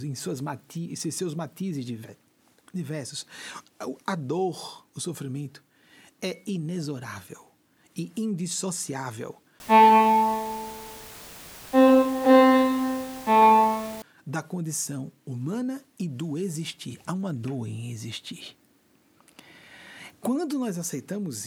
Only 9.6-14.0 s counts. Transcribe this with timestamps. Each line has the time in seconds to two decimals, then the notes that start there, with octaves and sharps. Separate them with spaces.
9.70 A3
11.74 C4
12.25 C4
13.28 A3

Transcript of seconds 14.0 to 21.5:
da condição humana e do existir. Há uma dor em existir. Quando nós aceitamos